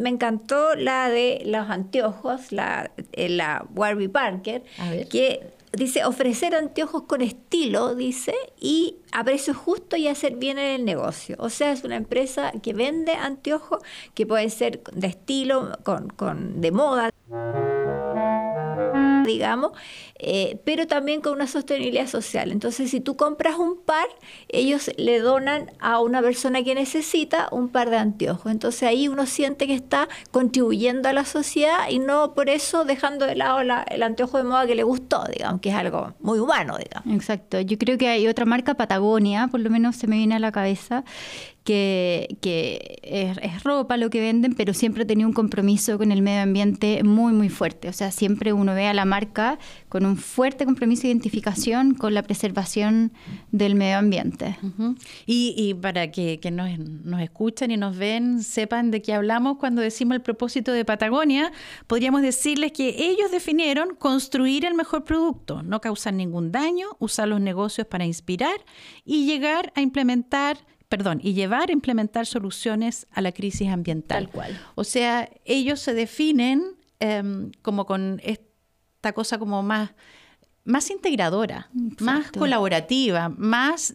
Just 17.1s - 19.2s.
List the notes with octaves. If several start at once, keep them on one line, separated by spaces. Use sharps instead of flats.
A#2
C#3
C#2
A3
D#3
G#2
C#4